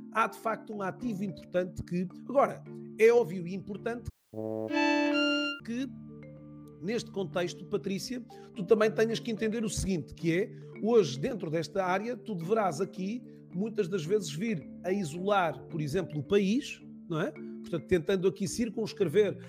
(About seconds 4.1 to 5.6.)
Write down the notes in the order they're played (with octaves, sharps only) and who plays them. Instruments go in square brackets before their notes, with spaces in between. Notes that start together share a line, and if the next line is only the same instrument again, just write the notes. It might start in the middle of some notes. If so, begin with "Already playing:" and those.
[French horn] A2
[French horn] D4 [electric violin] E4 A5
[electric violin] F6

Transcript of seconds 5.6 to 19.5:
que neste contexto, Patrícia, tu também tenhas que entender o seguinte, que é, hoje, dentro desta área, tu deverás aqui, muitas das vezes, vir a isolar, por exemplo, o país, não é? Portanto, tentando aqui circunscrever